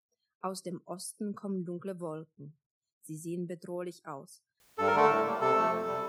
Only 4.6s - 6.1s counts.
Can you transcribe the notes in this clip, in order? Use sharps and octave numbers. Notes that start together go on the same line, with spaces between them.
G2 A4
A#4
D3 A3 A4
A2
G3 A#3
C3 A4
F3 A3
F2
C3 G3